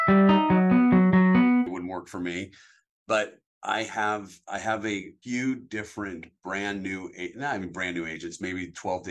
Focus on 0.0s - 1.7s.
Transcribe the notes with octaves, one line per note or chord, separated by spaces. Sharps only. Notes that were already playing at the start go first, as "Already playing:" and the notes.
Already playing: E5
G3
D#4
F#3
B3
F#3
F#3
B3